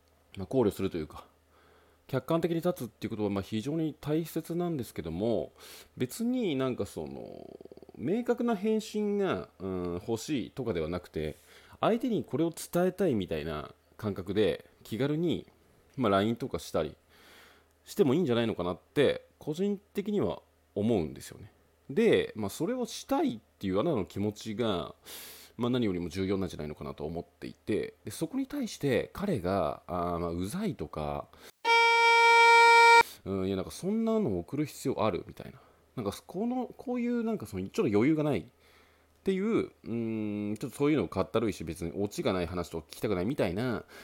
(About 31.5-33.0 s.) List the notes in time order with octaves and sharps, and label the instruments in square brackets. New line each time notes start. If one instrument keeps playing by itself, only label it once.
[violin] A#4